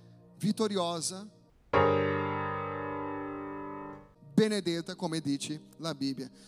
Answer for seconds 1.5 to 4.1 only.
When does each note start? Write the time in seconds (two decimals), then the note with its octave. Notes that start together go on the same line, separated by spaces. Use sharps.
1.73 G2 D3 G#4 A#4 C5 C#5